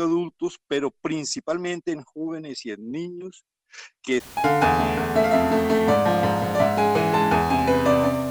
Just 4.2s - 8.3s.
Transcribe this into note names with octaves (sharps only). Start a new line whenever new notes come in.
G#5
D3 F5
E2 G#5
A3
E2
A3 E5
F5
F2 E5
A3
A3
G#2 D5
F3
G#2
G#2
D5
G#2 E5
G#3 G#5
E3 G#5
G#3 A5
E2 G#5
C3 G#5
C3 B4
C3 D5
C3 D5